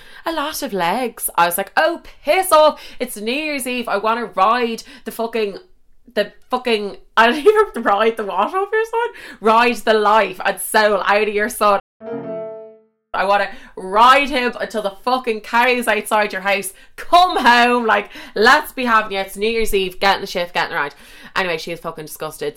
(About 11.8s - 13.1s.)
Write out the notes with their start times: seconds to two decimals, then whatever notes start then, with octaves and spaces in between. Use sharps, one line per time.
12.00 A3
12.06 A#3
12.12 C#3
12.17 F3
12.23 A3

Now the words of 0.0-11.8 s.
A lot of legs. I was like, oh, piss off. It's New Year's Eve. I want to ride the fucking the fucking I don't even ride the what off your son? Ride the life and soul out of your son.